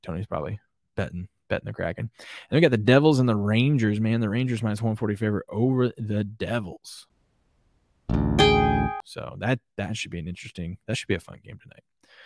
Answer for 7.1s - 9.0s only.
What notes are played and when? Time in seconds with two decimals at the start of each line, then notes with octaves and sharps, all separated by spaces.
8.10 A1 D2
8.39 G#4 G5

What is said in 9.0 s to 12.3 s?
So that that should be an interesting, that should be a fun game tonight.